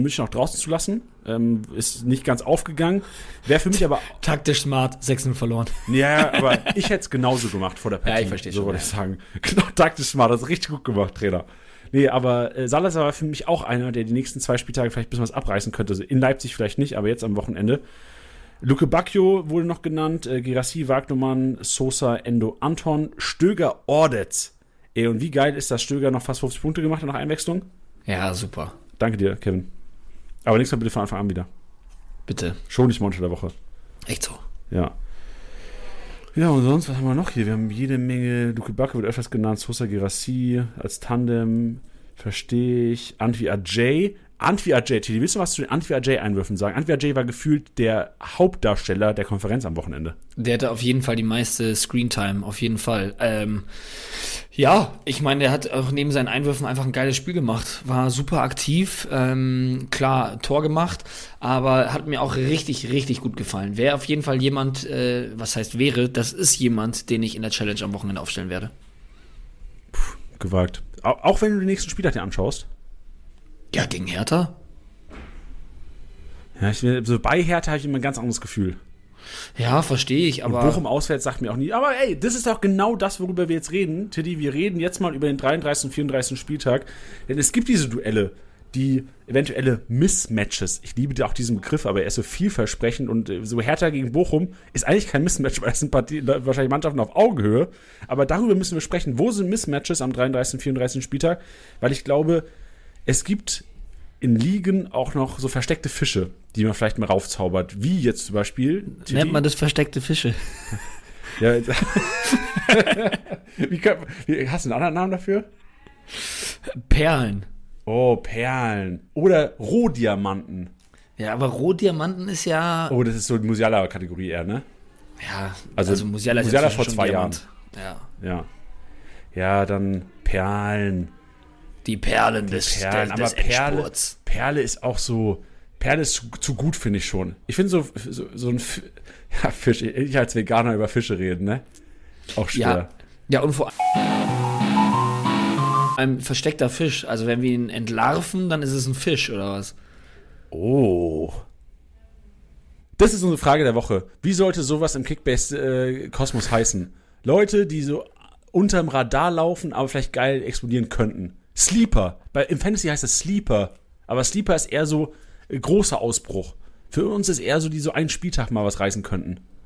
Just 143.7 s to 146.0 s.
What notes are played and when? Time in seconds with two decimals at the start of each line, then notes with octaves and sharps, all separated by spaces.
143.79 F#5 G#5
143.96 E3 G#3 C4 D#4
144.12 G5 A5
144.28 B2 G5 A5
144.44 G#5 A#5
144.60 G#3 C#4 E4
144.76 A5 B5
144.92 B2 A#5 C6
145.25 G#3 C#4 E4 B5 C#6
145.57 C#3 C6 D6
145.74 C6 D6